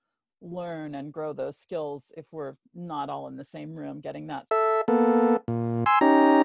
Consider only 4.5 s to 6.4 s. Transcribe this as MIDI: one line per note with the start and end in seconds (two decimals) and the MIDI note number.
4.51 4.81 69
4.51 4.81 76
4.88 5.37 58
4.88 5.37 59
4.88 5.37 69
5.48 5.84 46
5.86 5.99 80
5.86 5.99 84
5.86 5.99 88
6.01 6.42 61
6.01 6.42 63
6.01 6.42 67
6.01 6.42 82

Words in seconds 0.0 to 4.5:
learn and grow those skills if we're not all in the same room getting that